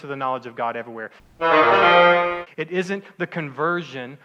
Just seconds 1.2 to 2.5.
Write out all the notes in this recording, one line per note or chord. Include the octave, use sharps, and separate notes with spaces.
E3
D#3
A#2
G3
F3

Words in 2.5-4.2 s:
It isn't the conversion,